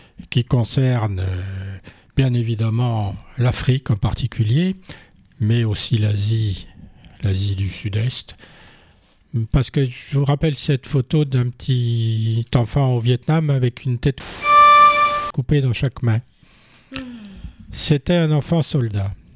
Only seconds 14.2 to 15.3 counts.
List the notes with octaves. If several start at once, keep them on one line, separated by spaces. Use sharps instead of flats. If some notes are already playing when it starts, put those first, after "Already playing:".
D5 D6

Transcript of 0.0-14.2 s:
qui concerne euh, bien évidemment l'Afrique en particulier, mais aussi l'Asie, l'Asie du Sud-Est. Parce que je vous rappelle cette photo d'un petit enfant au Vietnam avec une tête